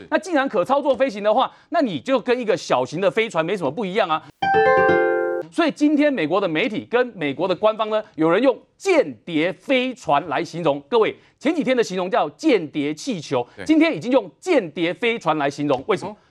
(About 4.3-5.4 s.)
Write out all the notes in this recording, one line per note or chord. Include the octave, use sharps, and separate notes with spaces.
G5
A4
C5
G4
F4